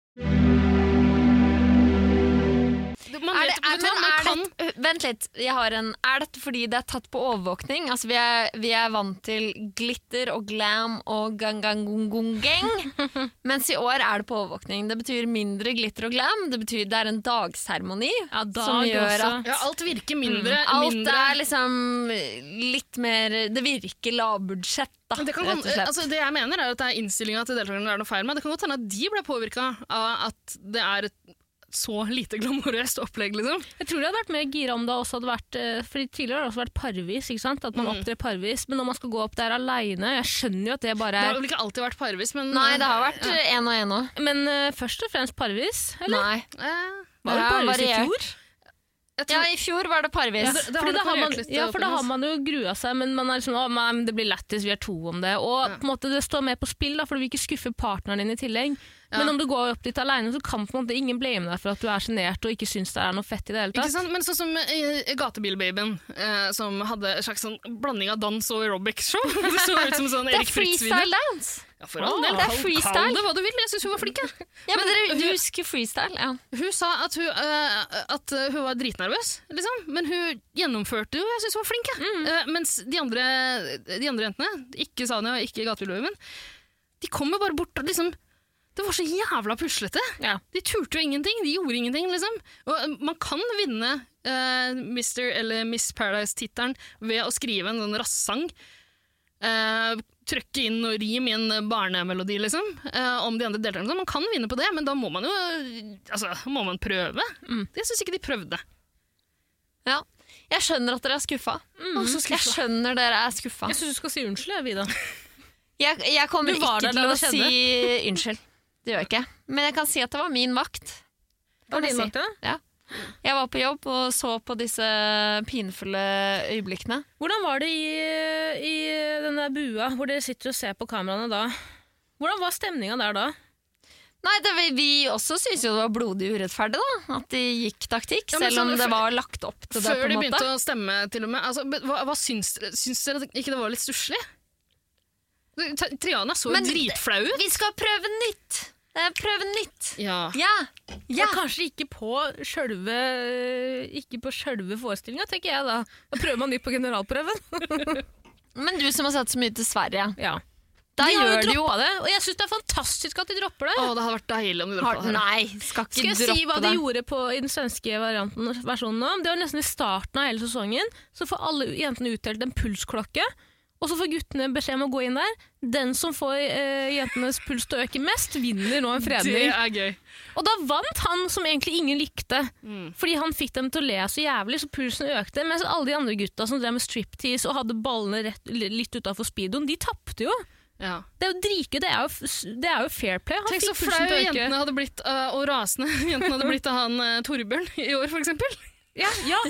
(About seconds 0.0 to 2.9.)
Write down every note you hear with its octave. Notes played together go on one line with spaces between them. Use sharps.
D#2 G3 B3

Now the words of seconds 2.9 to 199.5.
man Er vet, det, vet men er kan, det, vent litt, jeg har en Er dette fordi det er tatt på overvåkning? Altså vi er, vi er vant til glitter og glam og gang-gang-gong-gong-gang. mens i år er det på overvåkning. Det betyr mindre glitter og glam. Det betyr det er en dagseremoni Ja, dag som gjør også. at ja, alt virker mindre, alt mindre er liksom litt mer Det virker lavbudsjett, da, det, kan, altså, det jeg mener er at det er innstillinga til deltakerne det er noe feil med. Det kan godt hende at de ble påvirka av at det er et så lite glamorøst opplegg, liksom. Jeg tror jeg hadde vært mer gira om det også hadde vært eh, Fordi tidligere har det også vært parvis, ikke sant? At man opptrer parvis. Men når man skal gå opp der aleine Jeg skjønner jo at det bare er Det har vel ikke alltid vært parvis, men Nei, det har vært én og én òg. Men uh, først og fremst parvis, eller? Nei. eh, Var det parvis i fjor? Tror... Ja, i fjor var det parvis. Ja, det- det har Fordi da har man, ja, for da har man jo grua seg, men man er liksom, å, men det blir lættis, vi er to om det. Og Ja. på en måte det står mer på spill, da, for du vil ikke skuffe partneren din i tillegg. Ja. Men om du går opp dit alene, så kan på en måte ingen blame deg for at du er sjenert og ikke syns det er noe fett i det hele tatt. Ikke sant? Men sånn som uh, Gatebilbabyen, uh, som hadde en slags sånn blanding av dans og aerobics-show. Det så ut som sånn Erik er Erik Fritz-video. freestyle dance! Ja, for all del, det er freestyle. Kall det hva du vil, jeg syns hun var flink. Ja, men dere, hun- Du husker freestyle? Ja. Hun sa at hun, uh, at hun var dritnervøs, liksom. men hun gjennomførte jo. Jeg syns hun var flink. jeg. Mm. Uh, mens de andre, de andre jentene, ikke Sanja og ikke Gatebilbabyen, de kom jo bare bort og liksom Det var så jævla puslete. Ja. De turte jo ingenting. De gjorde ingenting, liksom. Og eh, man kan vinne uh, Mr. eller Miss Paradise-tittelen ved å skrive en sånn rassang. Uh, Trøkke inn og rim i en barnemelodi, liksom. uh, om de andre deltakerne. Man kan vinne på det, men da må man jo altså, må man prøve. Jeg syns ikke de prøvde. ja. Jeg skjønner at dere er skuffa. Jeg skjønner dere er skuffa. Jeg syns du skal si unnskyld, jeg, Vida. Jeg, jeg kommer ikke til å si unnskyld. Det gjør jeg ikke. Men jeg kan si at det var min vakt. Var det si. din vakt, det? Ja. Jeg var på jobb og så på disse pinefulle øyeblikkene. Hvordan var det i, i den der bua hvor dere sitter og ser på kameraene da? Hvordan var stemninga der da? Nei, det, vi- også syntes jo det var blodig urettferdig da, at de gikk taktikk, Ja, selv om sånn, det var lagt opp til det. Før de begynte å stemme, til og med. Altså, hva, hva syns, syns dere ikke det var litt stusslig? Triana så jo dritflau ut. Vi skal prøve nytt! Eh, Prøve nytt! Ja. Ja! ja. Og kanskje ikke på sjølve Ikke på sjølve forestillinga, tenker jeg da. Da prøver man nytt på generalprøven. Men du som har sett så mye til Sverige, Ja. da de har gjør jo de jo droppa det, og jeg syns det er fantastisk at de dropper det. Å, det hadde vært deilig om de har, droppa det. Nei, skal ikke Skal jeg droppe si hva de det. gjorde på, i den svenske varianten, versjonen nå? Det var nesten i starten av hele sesongen. Så får alle jentene utdelt en pulsklokke. Og så får guttene beskjed om å gå inn der. Den som får eh, jentenes puls til å øke mest, vinner nå en fredning. Det er gøy. Og da vant han som egentlig ingen likte. Mm. Fordi han fikk dem til å le så jævlig, så pulsen økte. Mens alle de andre gutta som drev med striptease og hadde ballene rett, litt utafor speedoen, de tapte jo. Ja. Det er jo drike, det er jo, det er jo fair play. Han Tenk så flau jentene hadde blitt, uh, og rasende jentene hadde blitt av han uh, Torbjørn i år, for eksempel. Ja, ja.